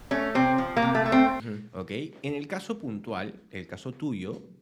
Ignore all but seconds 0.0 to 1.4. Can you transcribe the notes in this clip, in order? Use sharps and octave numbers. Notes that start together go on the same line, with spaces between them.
A3 C#4
C3 C4
F3
A#3
C3
A3
A3
C4